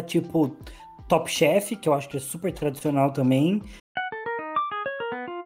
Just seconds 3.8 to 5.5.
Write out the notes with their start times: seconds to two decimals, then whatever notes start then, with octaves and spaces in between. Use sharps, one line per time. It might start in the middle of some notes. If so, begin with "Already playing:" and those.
3.97 F#5
4.12 A4
4.26 A#4
4.39 D#4
4.56 D6
4.71 G#4
4.86 C#5
5.00 A#4
5.12 B3
5.28 F4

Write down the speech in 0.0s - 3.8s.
tipo Top Chef, que eu acho que é super tradicional também.